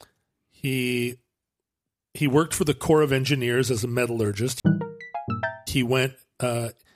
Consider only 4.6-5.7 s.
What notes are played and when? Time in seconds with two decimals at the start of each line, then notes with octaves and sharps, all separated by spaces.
4.65 A2 D#3 E3 G3 E4 F#6
4.81 A#4
5.01 B6
5.14 F5 G#5
5.28 G2 A#2 E6
5.43 E5 G5 A#5 G6 A6